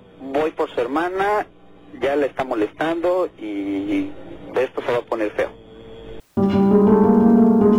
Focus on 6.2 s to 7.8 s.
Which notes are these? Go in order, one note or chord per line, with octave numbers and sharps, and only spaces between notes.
G3
G3
G#3
A3
A#3
A#3
A3
G#3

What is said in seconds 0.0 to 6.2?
Voy por su hermana, ya la está molestando y esto se va a poner feo.